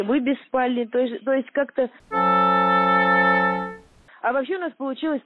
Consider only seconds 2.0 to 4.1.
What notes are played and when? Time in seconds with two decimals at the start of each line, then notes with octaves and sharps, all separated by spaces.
2.13 F3 F#3 C#4 A4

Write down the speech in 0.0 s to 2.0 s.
мы без спальни, то есть, то есть как-то,